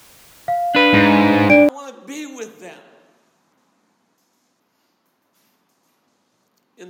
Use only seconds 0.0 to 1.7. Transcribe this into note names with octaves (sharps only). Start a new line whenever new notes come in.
F5
D4 B4
G#2
D4 D5 D7